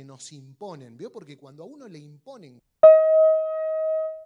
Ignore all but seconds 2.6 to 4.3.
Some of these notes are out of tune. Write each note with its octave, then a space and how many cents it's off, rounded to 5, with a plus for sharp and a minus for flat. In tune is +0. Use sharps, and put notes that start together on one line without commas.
D#5 +30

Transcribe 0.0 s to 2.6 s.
nos imponen, ¿vio? Porque cuando a uno le imponen